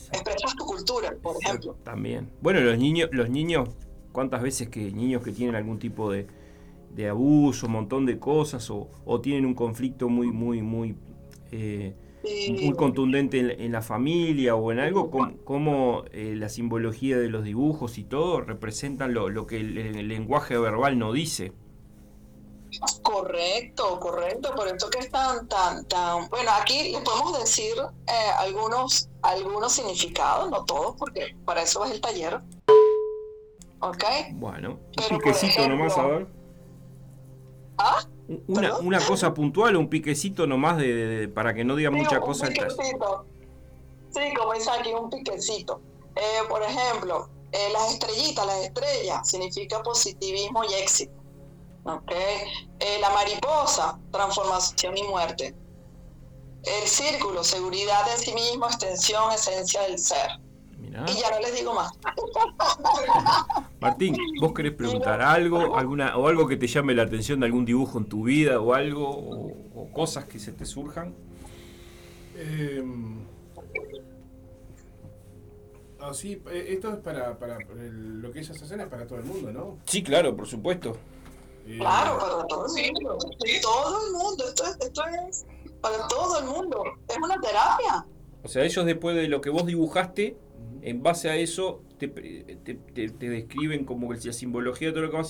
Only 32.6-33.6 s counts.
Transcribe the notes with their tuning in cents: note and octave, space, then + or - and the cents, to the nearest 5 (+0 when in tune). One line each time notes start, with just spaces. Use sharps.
A4 -40 B5 +15